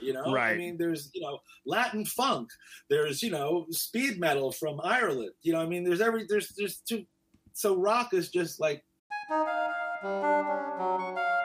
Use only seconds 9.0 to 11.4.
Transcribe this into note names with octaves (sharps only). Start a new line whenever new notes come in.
G#5
D#4
F5
F5
G3
D4
C#4
F#3
C#6
F5